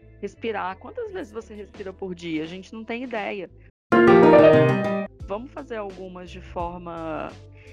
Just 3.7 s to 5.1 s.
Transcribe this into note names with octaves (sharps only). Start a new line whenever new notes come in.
A#3 F4
F3 G4
D#4 A#4
D5
D#3
D#5
C3
G3
G3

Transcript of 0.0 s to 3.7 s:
Respirar. Quantas vezes você respira por dia? A gente não tem ideia.